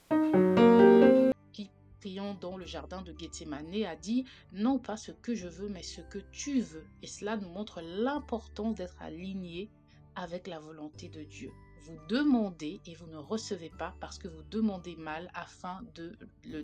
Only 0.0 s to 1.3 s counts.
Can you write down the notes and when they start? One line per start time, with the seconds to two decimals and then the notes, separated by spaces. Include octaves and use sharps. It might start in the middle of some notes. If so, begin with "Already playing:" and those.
0.11 D#4
0.34 F#3
0.57 A#3
0.79 G4
1.02 C4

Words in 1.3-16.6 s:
qui, priant dans le jardin de Gethsemane, a dit Non pas ce que je veux, mais ce que tu veux. Et cela nous montre l'importance d'être aligné avec la volonté de Dieu vous demandez et vous ne recevez pas parce que vous demandez mal afin de le